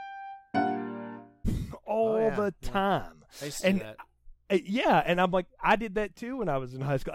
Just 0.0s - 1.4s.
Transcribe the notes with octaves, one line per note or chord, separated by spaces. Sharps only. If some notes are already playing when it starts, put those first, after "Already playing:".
Already playing: G5
A#2 G3 A#3 D4 F#5